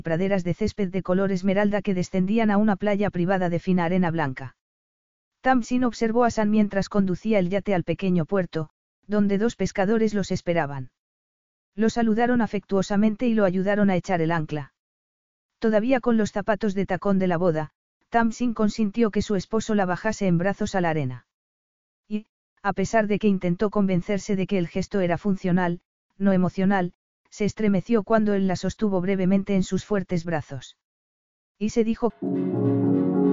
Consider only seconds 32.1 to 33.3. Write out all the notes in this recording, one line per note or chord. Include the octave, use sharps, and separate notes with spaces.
C#3 F#3 D#4
A#2 F#3 C#4 G#4
D#3 F#3 A#3 C#4
F#3 C#4 G#4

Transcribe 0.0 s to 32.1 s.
y praderas de césped de color esmeralda que descendían a una playa privada de fina arena blanca. Tamsin observó a San mientras conducía el yate al pequeño puerto, donde dos pescadores los esperaban. Lo saludaron afectuosamente y lo ayudaron a echar el ancla. Todavía con los zapatos de tacón de la boda, Tamsin consintió que su esposo la bajase en brazos a la arena. Y, a pesar de que intentó convencerse de que el gesto era funcional, no emocional, se estremeció cuando él la sostuvo brevemente en sus fuertes brazos. Y se dijo